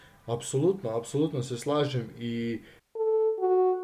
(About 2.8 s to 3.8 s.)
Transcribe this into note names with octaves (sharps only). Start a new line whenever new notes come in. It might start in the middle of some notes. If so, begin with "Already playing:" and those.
A4
F#4